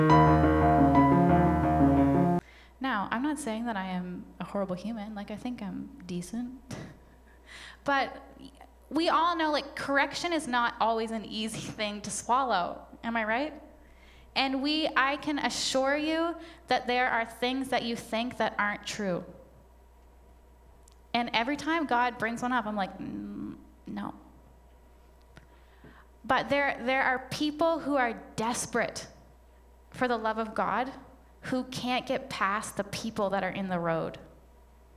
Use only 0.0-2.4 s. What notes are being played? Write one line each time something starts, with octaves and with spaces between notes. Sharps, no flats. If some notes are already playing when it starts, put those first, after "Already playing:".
Already playing: D#3
D#2 B5
D#2
D#3
D#2
C#3
C#3 B5
F3
D#2
D#2
D#2
C#3
C#3
F3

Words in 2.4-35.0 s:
Now, I'm not saying that I am a horrible human. Like, I think I'm decent. but we all know, like, correction is not always an easy thing to swallow. Am I right? And we, I can assure you that there are things that you think that aren't true. And every time God brings one up, I'm like, mm, no. But there, there are people who are desperate for the love of God who can't get past the people that are in the road.